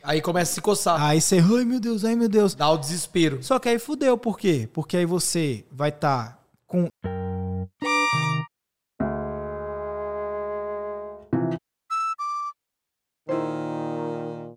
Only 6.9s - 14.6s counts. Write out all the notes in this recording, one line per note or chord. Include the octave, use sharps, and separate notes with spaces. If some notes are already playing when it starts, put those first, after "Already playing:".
F#2 A#4 G5
D4 B4 A#5 D6
C3 D#3
D2 G#3
C3 E3 F3
E6
D6
A#2 D#3 E4 G#4 C5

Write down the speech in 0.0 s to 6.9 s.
Aí começa a se coçar. Aí você, ai meu Deus, ai meu Deus. Dá o desespero. Só que aí fudeu, por quê? Porque aí você vai estar com.